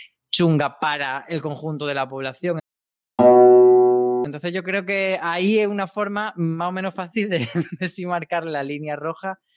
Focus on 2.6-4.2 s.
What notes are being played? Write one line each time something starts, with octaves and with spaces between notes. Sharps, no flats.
B2